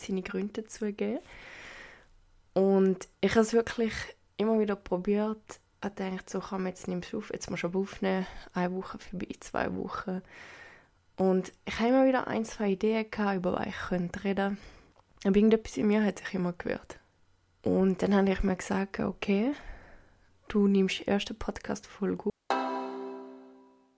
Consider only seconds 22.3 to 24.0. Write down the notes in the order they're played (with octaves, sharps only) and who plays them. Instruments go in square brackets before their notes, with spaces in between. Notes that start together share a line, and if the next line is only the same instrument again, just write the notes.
[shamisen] G3 C4 E4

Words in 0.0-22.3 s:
es seine Gründe dazu geben. Und ich habe es wirklich immer wieder probiert. Ich dachte, so kann man jetzt nicht auf, jetzt muss ich aufnehmen, eine Woche vorbei, zwei Wochen. Und ich habe immer wieder ein, zwei Ideen gehabt, über was ich reden könnte aber irgendetwas in mir hat sich immer gewehrt. Und dann habe ich mir gesagt, okay, du nimmst die erste Podcast-Folge